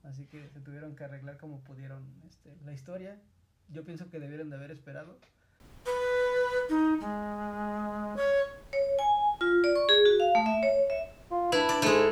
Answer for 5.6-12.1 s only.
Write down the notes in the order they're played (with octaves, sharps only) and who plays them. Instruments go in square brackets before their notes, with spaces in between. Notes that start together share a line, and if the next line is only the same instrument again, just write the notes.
[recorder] B4
D#4
G#3
C#5
[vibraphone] C#5
G#5
F4
D5
C#6
G#4
F#4
F5
A3
E5
C#5
E5
[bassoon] F4
[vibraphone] D4 A5 [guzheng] E4 [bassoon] B4
[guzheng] D5
[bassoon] G#2 [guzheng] G#3 A3 [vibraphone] G#4 A4